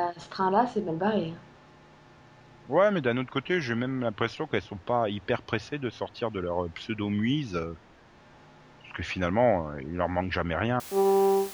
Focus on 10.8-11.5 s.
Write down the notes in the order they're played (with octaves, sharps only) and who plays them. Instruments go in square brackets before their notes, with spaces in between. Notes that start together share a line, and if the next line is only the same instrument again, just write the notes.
[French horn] G3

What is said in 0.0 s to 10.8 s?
bah, ce train-là, c'est mal barré. hein. Ouais, mais d'un autre côté, j'ai même l'impression qu'elles sont pas hyper pressées de sortir de leur pseudo-muise. euh, Parce que finalement, euh, il leur manque jamais rien.